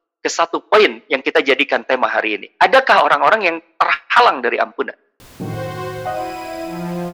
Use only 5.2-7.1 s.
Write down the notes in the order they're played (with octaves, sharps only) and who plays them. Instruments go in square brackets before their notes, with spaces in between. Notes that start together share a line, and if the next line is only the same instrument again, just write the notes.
[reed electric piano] F#2 A2 D#3 [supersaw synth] F#4 C5
[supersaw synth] E4 D#7 [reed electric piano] D#5 F#5
[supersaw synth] F3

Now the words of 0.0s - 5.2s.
ke satu poin yang kita jadikan tema hari ini. Adakah orang-orang yang terhalang dari ampunan?